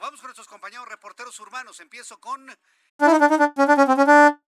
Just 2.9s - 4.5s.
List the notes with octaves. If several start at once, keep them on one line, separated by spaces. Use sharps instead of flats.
D4
E4
D#4
D4
D#4
D4
C#4
D4
C#4
C4
C#4
D4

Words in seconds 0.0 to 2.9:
Vamos con nuestros compañeros reporteros urbanos. Empiezo con